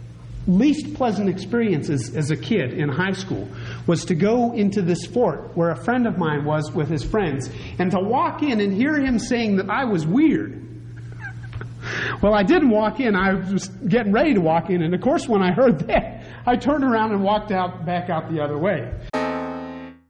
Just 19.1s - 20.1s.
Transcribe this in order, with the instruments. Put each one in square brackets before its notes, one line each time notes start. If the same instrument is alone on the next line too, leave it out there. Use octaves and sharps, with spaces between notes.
[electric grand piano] E2 C4 A4 D#5 G#5